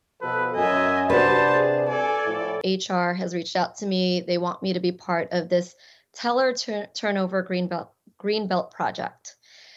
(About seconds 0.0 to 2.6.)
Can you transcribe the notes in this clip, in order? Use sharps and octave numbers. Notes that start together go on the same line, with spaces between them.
B2 F3 A4 B4
F#2 D#5 E5 G#5
C3 D4 F#4 B4 C5 A5
G#4
A4 D5 G#5
A2 F3 E4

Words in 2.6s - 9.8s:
HR has reached out to me. They want me to be part of this teller tur- turnover greenbelt greenbelt project.